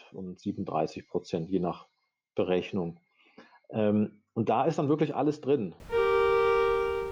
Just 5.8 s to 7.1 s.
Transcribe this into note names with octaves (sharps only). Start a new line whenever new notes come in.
G4 A#4